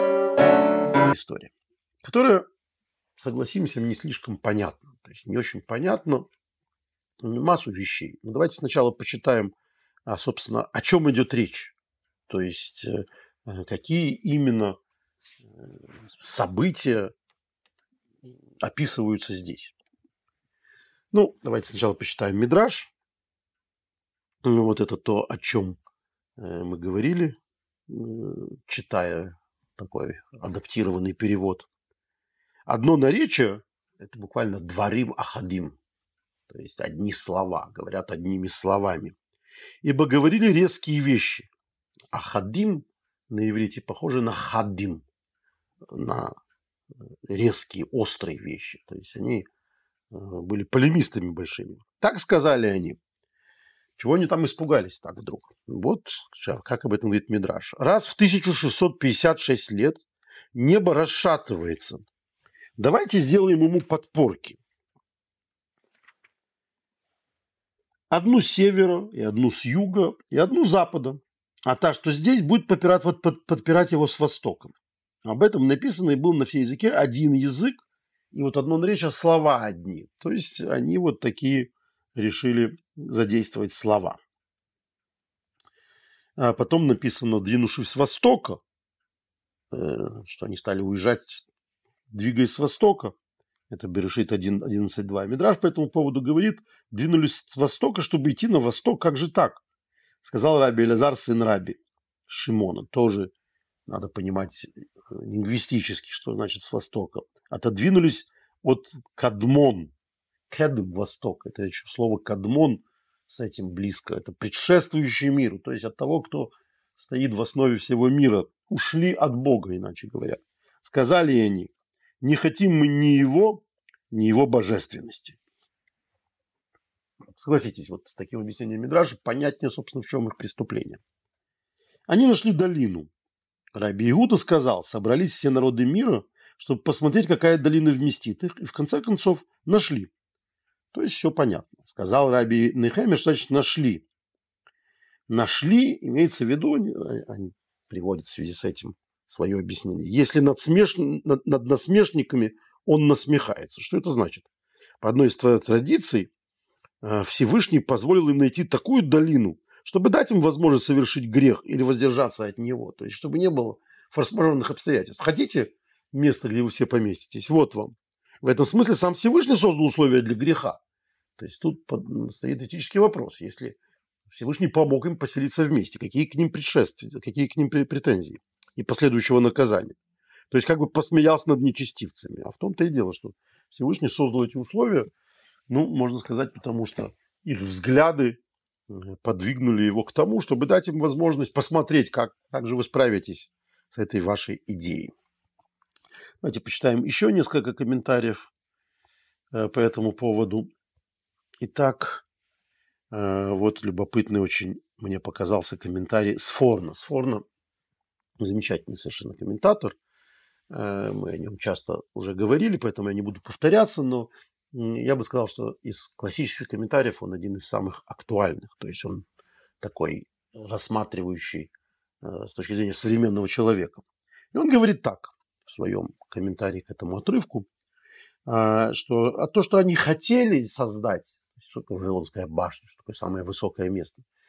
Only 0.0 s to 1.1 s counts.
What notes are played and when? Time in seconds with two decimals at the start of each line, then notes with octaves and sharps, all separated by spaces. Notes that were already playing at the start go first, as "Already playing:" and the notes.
Already playing: G3 C#4 G4 C#5
0.38 D3 F#3 A3 C#4 D5
0.94 C#3 E3 G3